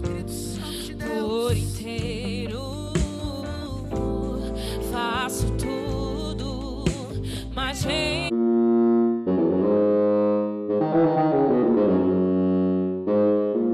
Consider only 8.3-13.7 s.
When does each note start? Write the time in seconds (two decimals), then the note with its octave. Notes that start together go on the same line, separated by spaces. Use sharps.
8.31 A#2
9.26 F#2
9.38 E2
9.50 F#2
9.62 G#2
10.69 G#2
10.81 D#3
10.93 E3
11.04 D#3
11.17 D#3
11.32 C#3
11.49 B2
11.64 A#2
11.76 G#2
11.87 F#2
11.99 F#2
13.07 G#2
13.54 A#2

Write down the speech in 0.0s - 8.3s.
por inteiro, faço tudo, mas vem.